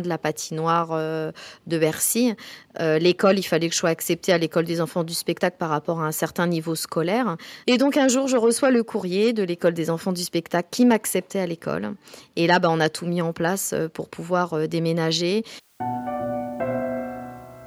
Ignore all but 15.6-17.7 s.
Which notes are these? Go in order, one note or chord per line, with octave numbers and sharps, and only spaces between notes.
B2 F#5 A5
D5 F#5
B2
B2 C5 E5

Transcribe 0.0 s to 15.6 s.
de la patinoire euh, de Bercy. Euh, l'école, il fallait que je sois acceptée à l'école des enfants du spectacle par rapport à un certain niveau scolaire. Et donc, un jour, je reçois le courrier de l'école des enfants du spectacle qui m'acceptait à l'école. Et là, bah, on a tout mis en place pour pouvoir déménager